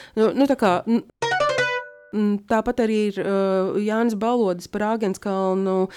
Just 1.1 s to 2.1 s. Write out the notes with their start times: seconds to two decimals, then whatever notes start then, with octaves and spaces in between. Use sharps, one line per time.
1.22 A#4
1.31 F#5
1.40 D5
1.49 C5
1.58 B4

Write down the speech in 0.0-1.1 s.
Nu, nu, tā kā,